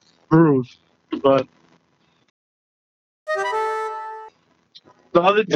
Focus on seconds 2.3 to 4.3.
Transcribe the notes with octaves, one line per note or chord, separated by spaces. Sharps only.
D#5
G4
B5
A4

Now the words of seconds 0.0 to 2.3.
groove. But